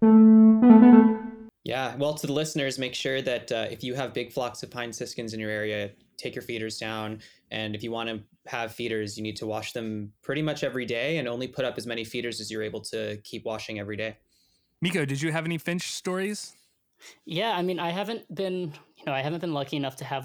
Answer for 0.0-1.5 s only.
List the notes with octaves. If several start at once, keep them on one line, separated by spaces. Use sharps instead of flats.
A3
B3
A3
B3
A3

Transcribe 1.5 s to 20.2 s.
Yeah. Well, to the listeners, make sure that uh, if you have big flocks of pine siskins in your area, take your feeders down. And if you want to have feeders, you need to wash them pretty much every day and only put up as many feeders as you're able to keep washing every day. Miko, did you have any finch stories? Yeah, I mean, I haven't been, you know, I haven't been lucky enough to have